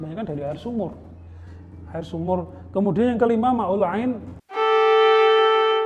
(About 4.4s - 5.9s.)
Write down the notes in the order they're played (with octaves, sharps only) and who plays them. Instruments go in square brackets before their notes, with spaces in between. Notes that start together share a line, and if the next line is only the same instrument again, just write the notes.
[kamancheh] G4 A4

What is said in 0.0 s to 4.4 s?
banyak kan dari air sumur. Air sumur. Kemudian yang kelima ma'ul ain